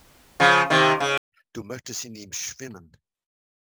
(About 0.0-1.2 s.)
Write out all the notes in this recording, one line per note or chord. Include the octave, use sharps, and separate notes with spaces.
C#3 F3
C3 D#3
C#3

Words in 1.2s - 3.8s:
Du möchtest in ihm schwimmen.